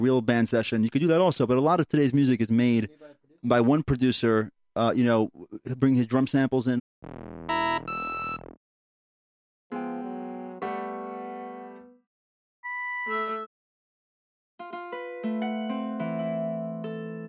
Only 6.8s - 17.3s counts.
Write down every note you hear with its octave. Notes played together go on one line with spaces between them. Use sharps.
E1
E4 A#5
E6
F3 G#3 B3 G5
F#3
G3 A3 B3 F#5 C#6
B5
A3 E5
F4
F4
B4
A3
F#5
C4
E3
E4
A4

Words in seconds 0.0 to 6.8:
real band session. You could do that also. But a lot of today's music is made by one producer. Uh, you know, he'll bring his drum samples in.